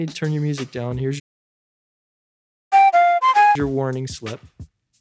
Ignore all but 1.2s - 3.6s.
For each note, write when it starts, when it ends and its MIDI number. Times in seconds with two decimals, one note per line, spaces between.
2.73 2.89 79
2.93 3.18 77
3.22 3.33 84
3.35 3.52 80